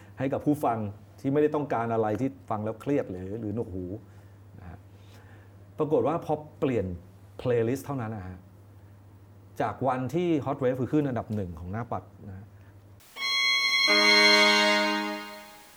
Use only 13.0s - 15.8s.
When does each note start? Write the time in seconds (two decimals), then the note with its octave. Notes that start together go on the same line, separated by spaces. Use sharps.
13.18 C#6 C7
13.88 G#3 D#4